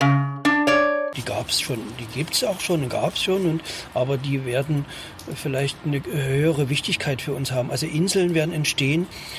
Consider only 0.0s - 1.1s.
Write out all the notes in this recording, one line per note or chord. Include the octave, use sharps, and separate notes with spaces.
C#3
D4
C#5 D5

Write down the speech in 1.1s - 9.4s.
Die gab es schon, die gibt es auch schon, gab es schon, und, aber die werden vielleicht eine höhere Wichtigkeit für uns haben. Also Inseln werden entstehen,